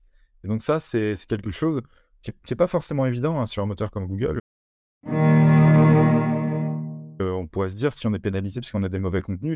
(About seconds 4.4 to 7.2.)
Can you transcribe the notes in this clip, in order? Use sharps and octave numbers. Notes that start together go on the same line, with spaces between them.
A#2 D#3 G3 A#3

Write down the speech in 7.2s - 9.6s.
Euh, on pourrait se dire, si on est pénalisé parce qu'on a des mauvais contenus,